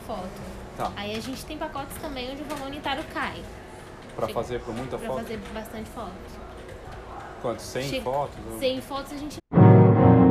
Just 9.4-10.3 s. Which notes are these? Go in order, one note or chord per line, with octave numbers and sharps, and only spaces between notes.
A2 C3 D#3 E3 F#3
F2 A#2 D3 D#3 F#3 C4